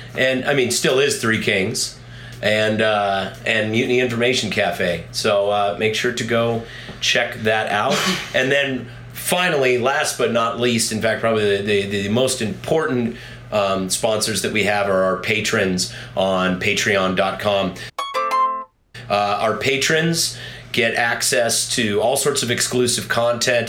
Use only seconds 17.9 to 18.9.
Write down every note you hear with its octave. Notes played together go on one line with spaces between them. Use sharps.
C#6
A3 C4 D6
C6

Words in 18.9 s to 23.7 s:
Uh, our patrons get access to all sorts of exclusive content.